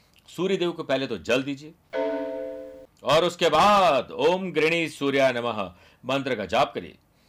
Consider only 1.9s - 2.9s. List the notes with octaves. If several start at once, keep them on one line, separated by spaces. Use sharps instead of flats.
C#4 D4 A4 C5 D5 E5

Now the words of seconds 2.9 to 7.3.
और उसके बाद ओम गृणी सूर्या नमः मंत्र का जाप करिए।